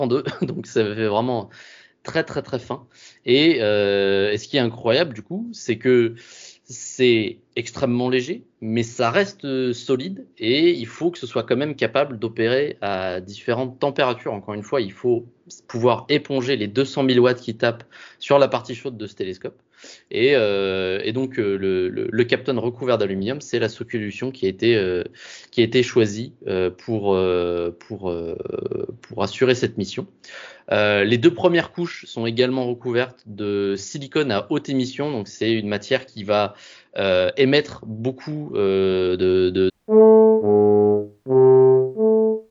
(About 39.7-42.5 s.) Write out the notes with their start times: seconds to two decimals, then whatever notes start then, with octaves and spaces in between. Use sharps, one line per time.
39.89 A3
40.42 G#2
41.27 C3
41.96 A3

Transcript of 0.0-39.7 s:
en deux. Donc ça fait vraiment très très très fin. Et, euh, et ce qui est incroyable du coup, c'est que c'est extrêmement léger, mais ça reste solide et il faut que ce soit quand même capable d'opérer à différentes températures. Encore une fois, il faut pouvoir éponger les 200 000 watts qui tapent sur la partie chaude de ce télescope. Et, euh, et donc euh, le, le, le, Capton recouvert d'aluminium, c'est la solution qui a été euh, qui a été choisie pour pour pour assurer cette mission. les deux premières couches sont également recouvertes de silicone à haute émission, donc c'est une matière qui va émettre beaucoup de, de,